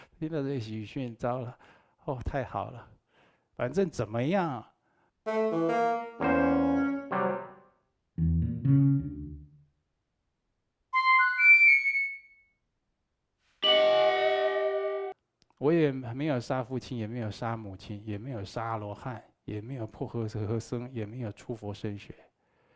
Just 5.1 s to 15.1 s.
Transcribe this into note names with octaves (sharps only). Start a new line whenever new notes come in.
A3
E3
A#3
E2 A#3 C#4 C5
C3 F#3 G3
E2
A#2
C#3
D2
C6
F#6
D7
C#7
G4 D#5 F#5 F#7